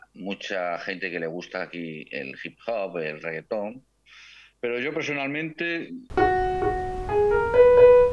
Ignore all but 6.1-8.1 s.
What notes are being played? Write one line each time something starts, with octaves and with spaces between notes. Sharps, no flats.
F#4
F#4
G#4
A#4
B4
B4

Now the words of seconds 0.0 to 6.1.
mucha gente que le gusta aquí el hip hop, el reggaetón, pero yo personalmente,